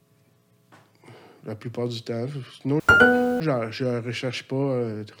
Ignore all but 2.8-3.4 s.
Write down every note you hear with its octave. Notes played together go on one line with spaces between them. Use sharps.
F6
B3 F#6